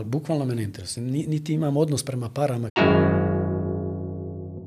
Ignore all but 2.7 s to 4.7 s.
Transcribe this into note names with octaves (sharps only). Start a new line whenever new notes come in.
G#1 F#2 G#3 E4 F#4 A#5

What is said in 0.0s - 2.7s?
bukvalno me ne interesuje. Ni, niti imam odnos prema parama